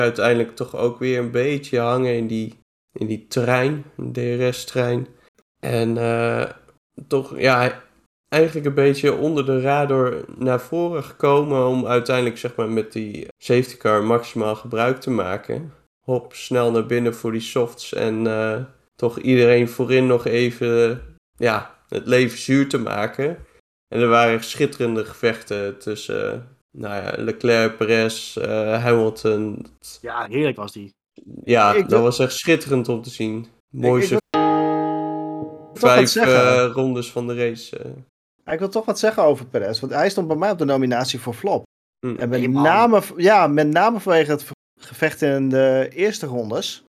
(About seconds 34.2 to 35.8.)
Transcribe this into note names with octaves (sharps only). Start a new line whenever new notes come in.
D#3 G#4